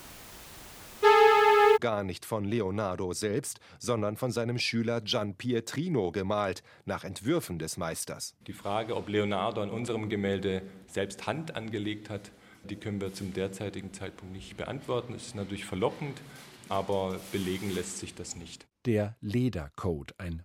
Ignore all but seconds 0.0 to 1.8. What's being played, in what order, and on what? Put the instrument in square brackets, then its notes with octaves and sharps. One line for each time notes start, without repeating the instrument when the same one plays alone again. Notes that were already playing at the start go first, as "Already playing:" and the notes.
[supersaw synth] G#4 A4